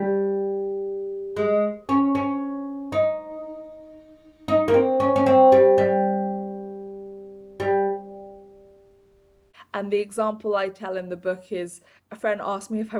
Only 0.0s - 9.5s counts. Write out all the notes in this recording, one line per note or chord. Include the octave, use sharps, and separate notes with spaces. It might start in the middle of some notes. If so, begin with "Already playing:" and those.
Already playing: G3
G#3
C#4
C#4
D#4
D#4
A#3
C4
C#4
C#4
C4
G3
G3
G3